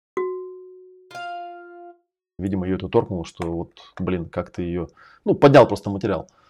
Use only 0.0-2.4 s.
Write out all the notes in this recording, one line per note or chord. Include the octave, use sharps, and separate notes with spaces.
F#4
F4 F5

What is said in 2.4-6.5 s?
Видимо, ее это торкнуло, что вот, блин, как ты ее... Ну, поднял просто материал.